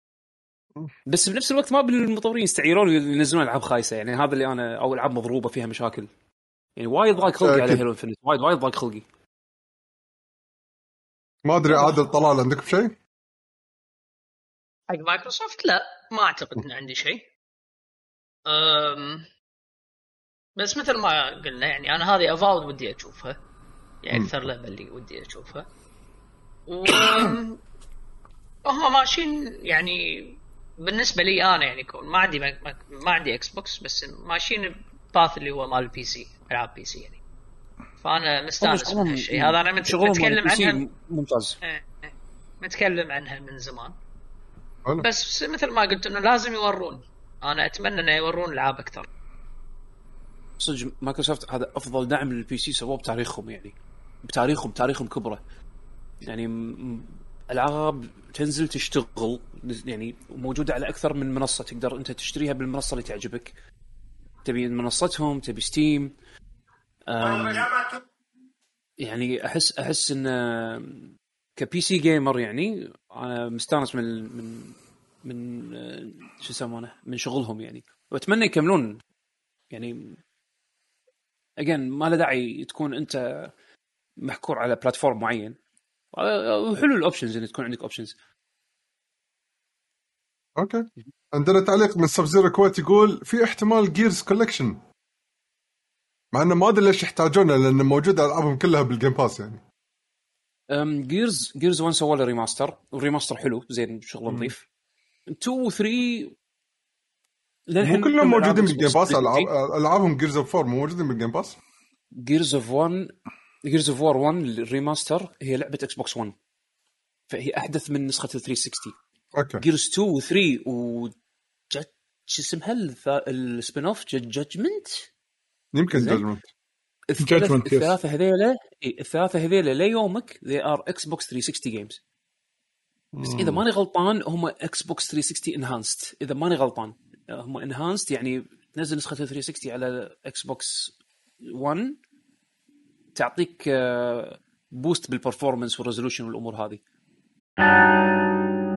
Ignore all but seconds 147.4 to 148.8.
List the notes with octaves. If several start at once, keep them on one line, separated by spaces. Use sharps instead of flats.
G2 F#3 D#4 A5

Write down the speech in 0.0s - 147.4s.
بس بنفس الوقت ما أبي المطورين يستعجلون وينزلون ألعاب خايسة يعني هذا اللي أنا أو ألعاب مضروبة فيها مشاكل. يعني وايد ضاق خلقي على. Halo Infinite وايد وايد ضاق خلقي. ما أدري عادل طلال عندك بشيء؟ حق مايكروسوفت؟ لا ما أعتقد ان عندي شيء أم بس مثل ما قلنا يعني أنا هذه Avowed ودي أشوفها. يعني أكثر لعبه اللي ودي أشوفها. و هم ماشيين يعني بالنسبة لي أنا يعني كون ما عندي ما, ما عندي Xbox بس ماشيين ال path اللي هو مال ال PC ألعاب PC يعني. فأنا مستانس من هالشيء هذا أنا متكلم البي عنها ممتاز. إيه، إيه. متكلم عنها من زمان. حلو. بس مثل ما قلت إنه لازم يورون. أنا أتمنى إنه يورون العاب أكثر. صدق مايكروسوفت هذا أفضل دعم لل PC سووه بتاريخهم يعني. بتاريخهم بتاريخهم كبره. يعني ألعاب تنزل تشتغل يعني موجودة على أكثر من منصة. تقدر أنت تشتريها بالمنصة اللي تعجبك. تبي منصتهم تبي Steam يعني أحس أحس إن ك PC gamer يعني أنا مستانس من من من آه، شو يسمونه من شغلهم يعني. وأتمنى يكملون. يعني again ما له داعي تكون أنت محكور على platform معين. وحلو ال options إن تكون عندك options okay. عندنا تعليق من Sub-Zero كويت يقول في احتمال Gears Collection مع إنه ما أدري ليش يحتاجونه لأن موجوده العابهم كلها بال Game Pass يعني. Gears Gears 1 سووا له remaster وال remaster حلو زين شغل نظيف. 2 و 3 مو كلهم موجودين بال Game Pass العابهم Gears of 4 مو موجودين بال Game Pass Gears of 1 Gears of War 1 ال remaster هي لعبة Xbox 1 فهي أحدث من نسخة ال 360 okay. Gears 2 و 3 و شو اسمها ال spin-off Judgment يمكن. Judgment yes. الثلاثة هذيلا الثلاثة هذيلا ليومك they are Xbox 360 games بس إذا ماني غلطان هم إكس بوكس 360 enhanced إذا ماني غلطان هم enhanced يعني تنزل نسخة ال 360 على إكس بوكس 1 تعطيك boost بال performance وال resolution والأمور هذه